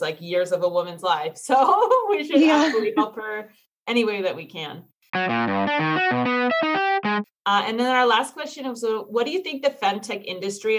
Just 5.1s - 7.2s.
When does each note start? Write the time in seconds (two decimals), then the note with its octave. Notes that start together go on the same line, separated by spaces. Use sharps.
5.15 F#3
5.29 A#2
5.47 G2
5.67 D4
5.79 D#3
5.96 F#4
6.11 B2
6.25 B3
6.51 E5
6.63 D#4
6.75 G4
7.05 G#3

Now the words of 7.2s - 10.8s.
uh, and then our last question is so what do you think the femtech industry